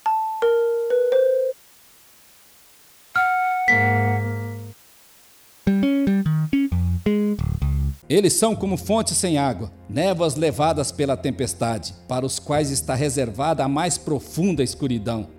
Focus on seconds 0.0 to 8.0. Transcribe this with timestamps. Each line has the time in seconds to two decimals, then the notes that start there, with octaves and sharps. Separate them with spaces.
0.06 A5
0.42 A#4
0.90 B4
1.12 C5
3.16 F#5 F6
3.68 G#2 A#3 B6
5.67 G3
5.83 C#4
6.07 G3
6.26 D#3
6.53 C#4
6.72 F2
7.06 G#3
7.39 D1
7.62 C#2